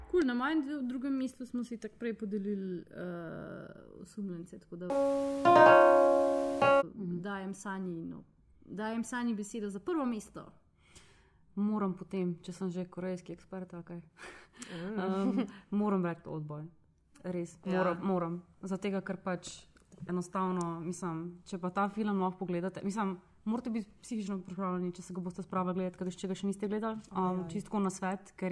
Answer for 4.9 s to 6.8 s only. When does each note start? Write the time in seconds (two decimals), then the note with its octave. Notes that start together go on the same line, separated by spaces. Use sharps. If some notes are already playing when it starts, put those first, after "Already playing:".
Already playing: C#4
5.45 F4
5.56 D#4
5.66 C#4
6.62 C#4